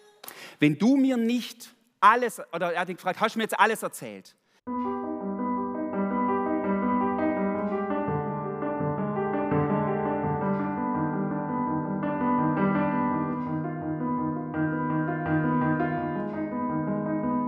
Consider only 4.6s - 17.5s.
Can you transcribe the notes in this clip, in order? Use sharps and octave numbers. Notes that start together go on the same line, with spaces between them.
B3
G4
D#4
G3
B3
G4
D#4
G3
B3
G4
D#4
G3
B3
G4
D#4
G3
G#3
G4
D4
D3
G#3
G4
D4
D3
G#3
G4
D4
D3
G#3
G4
D4
D3
G3
D4
B3
D#3
G3
D4
B3
D#3
G3
D4
B3
D#3
G3
D4
B3
D#3
B3
D#3
F4
D#3
B3
D#3
F4
D#3
B3
D#3
F4
D#3
B3
D#3
F4
D#3
G#3
D#4
B3
D#3
G#3
D#4
B3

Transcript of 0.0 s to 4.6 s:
wenn du mir nicht alles, oder er hat ihn gefragt, hast du mir jetzt alles erzählt?